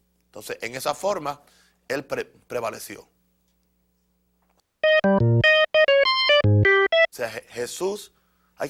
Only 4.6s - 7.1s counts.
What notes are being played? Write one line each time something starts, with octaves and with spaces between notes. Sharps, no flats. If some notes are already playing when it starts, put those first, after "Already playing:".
D#5
G3
A#2
D#5
D#5
C#5
C6
D5
G#2
G4
E5